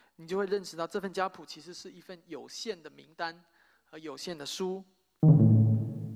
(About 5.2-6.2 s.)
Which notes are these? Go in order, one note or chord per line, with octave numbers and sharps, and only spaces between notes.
D#3
C#3
G#2
A2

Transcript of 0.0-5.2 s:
你就会认识到这份家谱其实是一份有限的名单和有限的书。